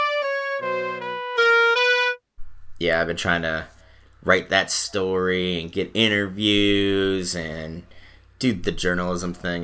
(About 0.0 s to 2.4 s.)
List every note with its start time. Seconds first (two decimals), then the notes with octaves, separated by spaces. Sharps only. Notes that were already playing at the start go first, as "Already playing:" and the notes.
Already playing: D5
0.22 C#5
0.60 B2 F#3 C5
0.99 B4
1.37 A#4
1.75 B4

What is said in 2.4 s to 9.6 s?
yeah, I've been trying to write that story and get interviews and do the journalism thing.